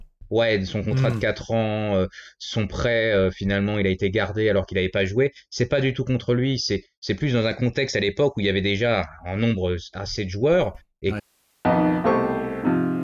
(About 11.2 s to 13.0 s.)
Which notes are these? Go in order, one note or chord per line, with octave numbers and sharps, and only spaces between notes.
B1 F2 D#3 B3 D#5
C2 B2 A3 G4 C5 C#6
G#2 C3 F3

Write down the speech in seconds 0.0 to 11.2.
Ouais, son contrat Hmm. de 4 ans, euh, son prêt euh, finalement il a été gardé alors qu'il n'avait pas joué. C'est pas du tout contre lui, c'est c'est plus dans un contexte à l'époque où il y avait déjà un nombre assez de joueurs et Ouais.